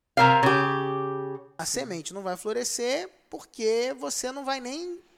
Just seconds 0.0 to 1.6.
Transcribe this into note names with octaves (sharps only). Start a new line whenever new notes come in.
C3 A#4 F5
C#3 G4